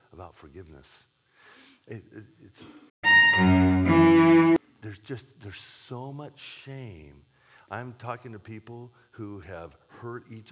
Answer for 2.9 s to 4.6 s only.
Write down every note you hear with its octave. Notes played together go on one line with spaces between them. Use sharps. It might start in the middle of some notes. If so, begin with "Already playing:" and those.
A#5
F#2
E3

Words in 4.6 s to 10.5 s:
there's just there's so much shame. I'm talking to people who have hurt each